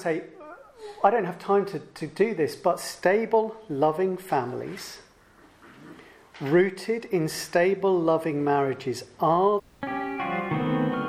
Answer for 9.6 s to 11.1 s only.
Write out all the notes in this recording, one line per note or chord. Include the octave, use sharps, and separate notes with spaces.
C#4 G4
F3 G3 F4 F#4
D#3 A3 B3 C4
D3 F#3 B4 C#6 F6